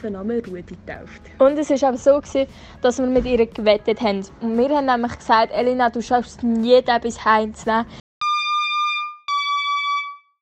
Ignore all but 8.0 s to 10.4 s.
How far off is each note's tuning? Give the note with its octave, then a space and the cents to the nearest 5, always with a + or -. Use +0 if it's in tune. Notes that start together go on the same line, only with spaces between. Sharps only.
D6 +40
D6 -40